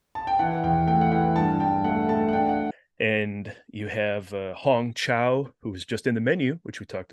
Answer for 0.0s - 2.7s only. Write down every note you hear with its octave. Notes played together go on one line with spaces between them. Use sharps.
A5
G5
E3 F#5
E2 G5
A3 G5
F#5
E3 G5
G2 A5
G2 G5
A3 F#5
A3 A5
F#5
D4 G5
F#5